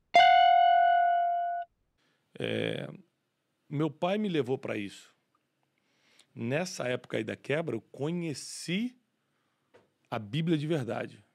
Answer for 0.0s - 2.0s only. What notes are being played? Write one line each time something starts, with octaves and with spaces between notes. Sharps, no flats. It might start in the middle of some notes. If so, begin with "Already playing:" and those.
F5 F#5